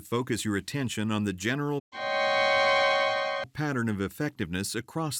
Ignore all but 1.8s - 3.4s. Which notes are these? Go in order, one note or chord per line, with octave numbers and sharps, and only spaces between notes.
C#5 D#5 F#5 G5 C6 C#6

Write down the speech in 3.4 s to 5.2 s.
pattern of effectiveness across